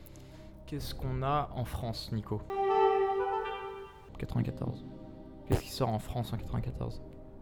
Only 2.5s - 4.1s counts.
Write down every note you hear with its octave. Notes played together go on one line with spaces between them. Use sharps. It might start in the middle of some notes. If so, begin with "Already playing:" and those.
Already playing: G4
A4
B4
A4
G4